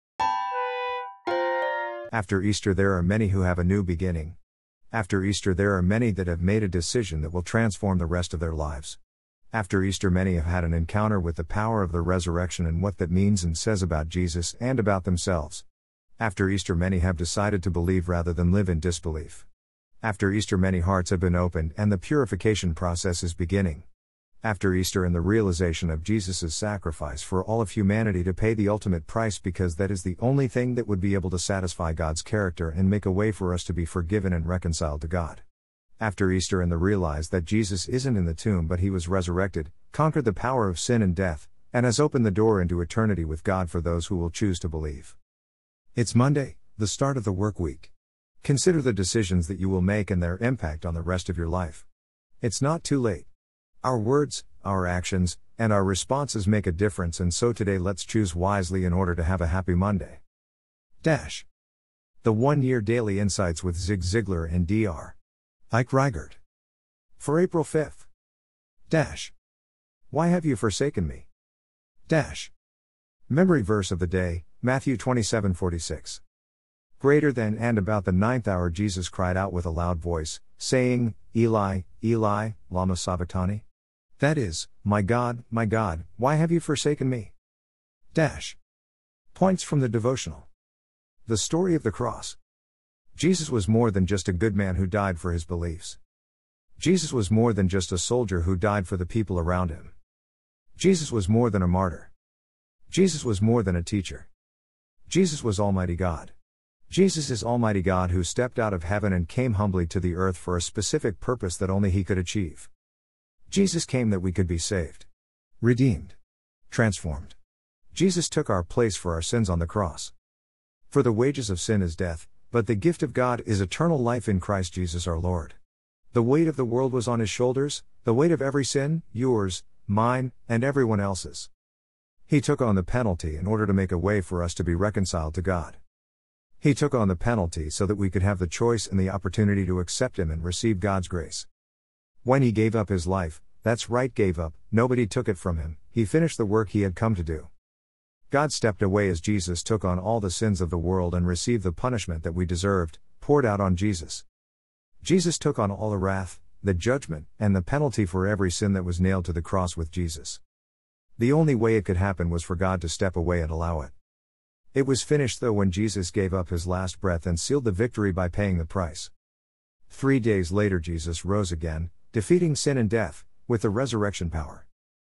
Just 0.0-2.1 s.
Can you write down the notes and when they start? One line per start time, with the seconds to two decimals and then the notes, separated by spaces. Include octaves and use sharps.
0.20 G5 A5 B5
0.54 B4
1.27 F4 C5 G5 A#5
1.62 D5